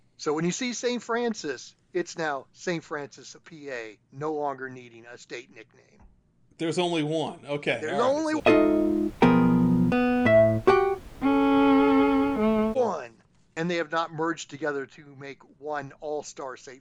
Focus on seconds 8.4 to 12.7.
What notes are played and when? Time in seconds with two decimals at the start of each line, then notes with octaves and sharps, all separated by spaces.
8.46 G#3 D#4 F4 A4 D#5 E5
9.22 B1 F3 B3 G#4 A#4 G5
9.92 B3
10.25 A2 E5
10.67 F#4 G4 F#5 G5
11.22 C#4 A4
12.39 A3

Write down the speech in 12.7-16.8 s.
one. And they have not merged together to make one all star St.